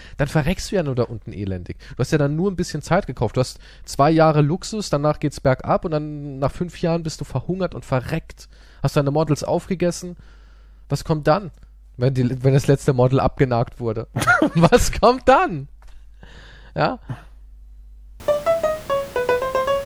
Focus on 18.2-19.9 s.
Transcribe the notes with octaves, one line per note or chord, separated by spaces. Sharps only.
D5
E5
D#5
C#5
B4
B4
C5
C5
C#5